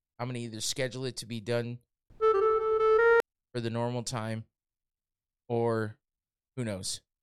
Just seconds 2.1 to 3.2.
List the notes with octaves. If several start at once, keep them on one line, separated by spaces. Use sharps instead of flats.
A4
G4
A4
A4
A4
A#4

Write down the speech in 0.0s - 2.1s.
I'm going to either schedule it to be done